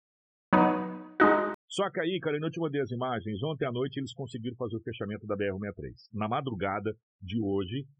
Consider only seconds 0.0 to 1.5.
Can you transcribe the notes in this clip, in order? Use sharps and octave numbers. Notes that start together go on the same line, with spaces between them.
F#3 B3 D#4
G#3 D#4 F#4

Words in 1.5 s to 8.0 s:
Só que aí, cara, eu te mandei as imagens. Ontem à noite eles conseguiram fazer o fechamento da BR-163. Na madrugada de hoje,